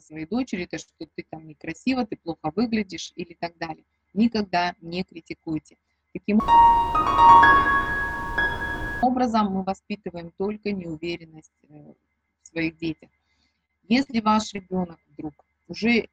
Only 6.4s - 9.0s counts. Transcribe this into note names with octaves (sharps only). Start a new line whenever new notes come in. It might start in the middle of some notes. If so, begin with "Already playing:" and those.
Already playing: C#6
A#5
D#6
C#6
A#5
C#6
G#6
G#6